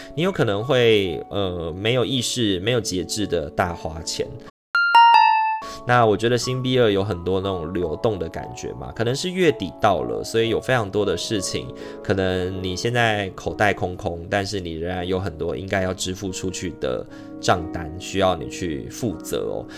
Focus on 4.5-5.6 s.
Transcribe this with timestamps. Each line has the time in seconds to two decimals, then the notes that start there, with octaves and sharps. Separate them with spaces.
4.75 F6
4.95 A#5
5.14 A5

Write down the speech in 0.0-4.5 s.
你有可能会，呃，没有意识、没有节制的大花钱。